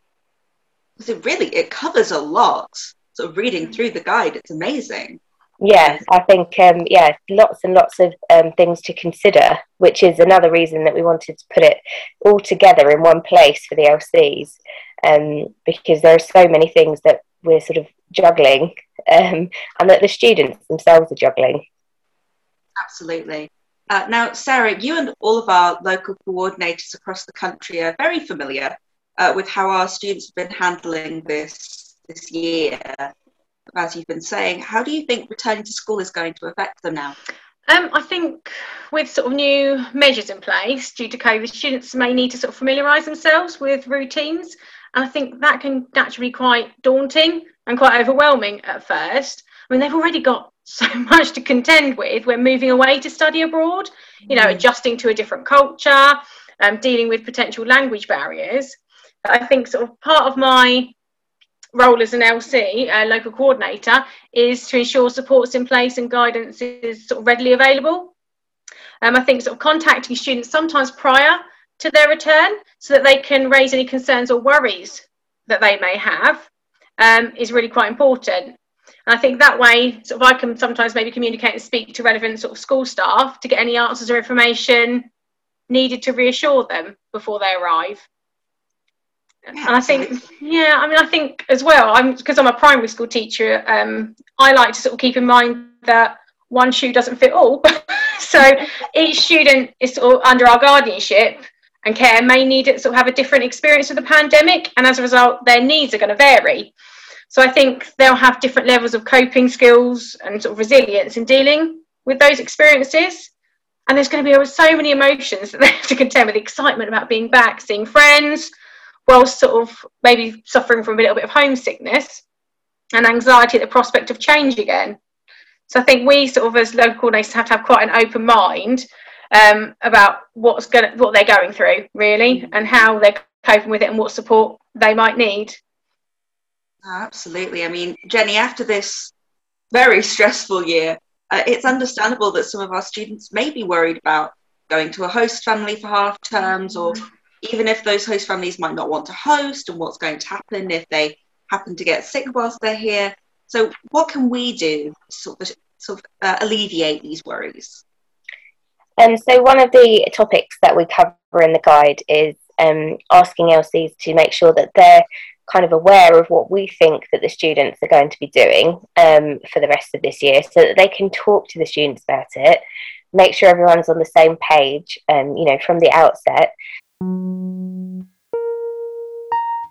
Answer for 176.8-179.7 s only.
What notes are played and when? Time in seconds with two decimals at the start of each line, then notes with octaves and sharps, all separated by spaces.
177.01 F#3
178.34 A#4
179.32 A#5